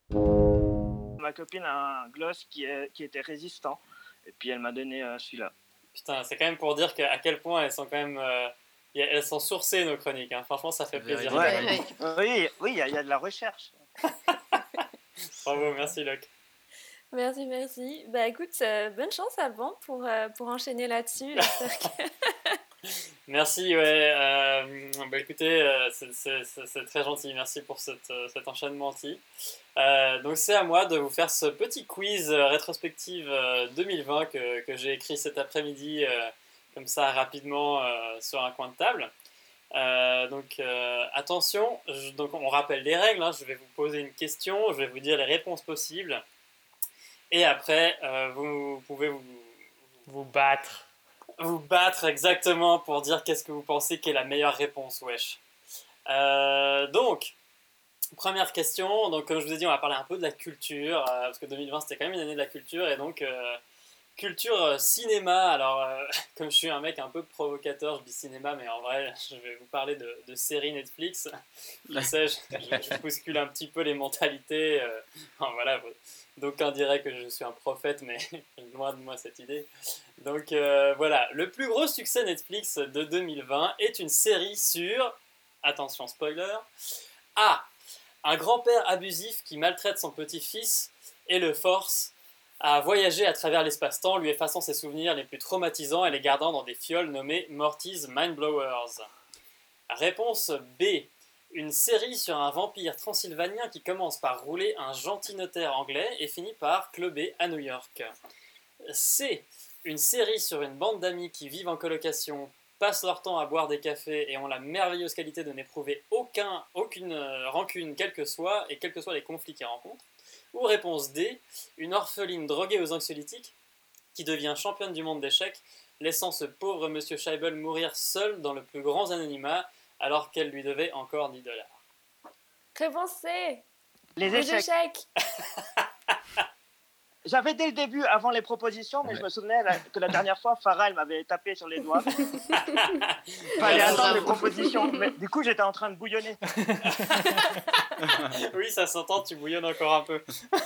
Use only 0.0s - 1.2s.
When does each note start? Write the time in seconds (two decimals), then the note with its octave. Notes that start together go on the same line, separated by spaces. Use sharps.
0.11 G#2 C#3
0.26 D#3
0.39 C#3
0.54 B2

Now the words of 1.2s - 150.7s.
ma copine un gloss qui, est- qui était résistant. Et puis elle m'a donné euh, celui-là. Putain, c'est quand même pour dire que, à quel point elles sont quand même. euh, elles sont sourcées nos chroniques. hein. Franchement, ça fait plaisir. Ouais. Oui, oui, il y, a- il y a de la recherche. Bravo, merci Locke. Merci, merci. Bah écoute, euh, bonne chance Alban pour, euh, pour enchaîner là-dessus. Merci, ouais. euh, bah écoutez, euh, c'est- très gentil. Merci pour cette, euh, cet enchaînement donc c'est à moi de vous faire ce petit quiz rétrospective euh, 2020 que, que j'ai écrit cet après-midi, comme ça rapidement sur un coin de table. Donc attention, on rappelle les règles. hein. je vais vous poser une question, je vais vous dire les réponses possibles, et après vous pouvez Vous battre. Vous battre exactement pour dire qu'est-ce que vous pensez qui est la meilleure réponse, wesh. Euh, donc, première question. Donc, comme je vous ai dit, on va parler un peu de la culture, euh, parce que 2020 c'était quand même une année de la culture, et donc euh, culture cinéma. Alors, comme je suis un mec un peu provocateur, je dis cinéma, mais en vrai, je vais vous parler de, de séries Netflix. Je sais, je, je- je bouscule un petit peu les mentalités. enfin, voilà, d'aucuns diraient que je suis un prophète, mais loin de moi cette idée. Donc euh, voilà, le plus gros succès Netflix de 2020 est une série sur, attention spoiler, A. Un grand-père abusif qui maltraite son petit-fils et le force à voyager à travers l'espace-temps, lui effaçant ses souvenirs les plus traumatisants et les gardant dans des fioles nommées Morty's Mindblowers. Réponse B. Une série sur un vampire transylvanien qui commence par rouler un gentil notaire anglais et finit par clubber à New York. C. Une série sur une bande d'amis qui vivent en colocation, passent leur temps à boire des cafés et ont la merveilleuse qualité de n'éprouver aucun, aucune rancune, quel que soit, et quels que soient les conflits qu'ils rencontrent. Ou réponse D. Une orpheline droguée aux anxiolytiques qui devient championne du monde d'échecs, laissant ce pauvre monsieur Scheibel mourir seul dans le plus grand anonymat alors qu'elle lui devait encore 10 dollars. Réponse C. Les échecs. J'avais dès le début, avant les propositions, mais je me souvenais la- que la dernière fois, Farah, elle m'avait tapé sur les doigts. Fallait attendre les propositions. Mais du coup, j'étais en train de bouillonner. oui, ça s'entend, tu bouillonnes encore un peu. Je